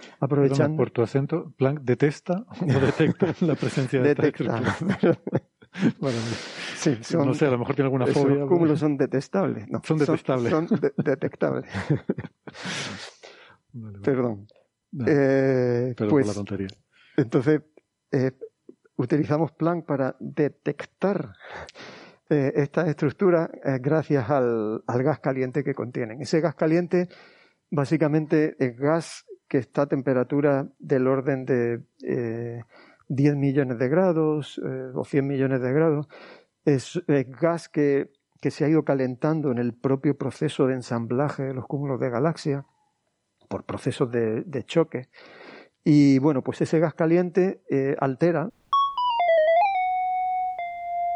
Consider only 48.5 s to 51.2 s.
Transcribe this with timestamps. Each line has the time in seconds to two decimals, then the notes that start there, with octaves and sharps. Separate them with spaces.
48.73 C#6
48.97 B5
49.10 A#5
49.20 F5
49.28 E5
49.38 D#5
49.47 E5
49.56 F5
49.61 G#5
49.65 G5
49.75 F#5
50.59 F5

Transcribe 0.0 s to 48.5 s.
aprovechando... por tu acento, Planck detesta o detecta la presencia de estas estructuras. bueno, sí, no sé, a lo mejor tiene alguna fobia. Los cúmulos son detestables. No, son detestables. Son, detectables. Perdón. Eh, Perdón pues, por la tontería. Entonces, eh, utilizamos Planck para detectar eh, estas estructuras eh, gracias al, gas caliente que contienen. Ese gas caliente básicamente es gas que está a temperatura del orden de 10 eh, millones de grados o 100 millones de grados. Es, gas que, se ha ido calentando en el propio proceso de ensamblaje de los cúmulos de galaxia por procesos de choque. Y bueno, pues ese gas caliente eh, altera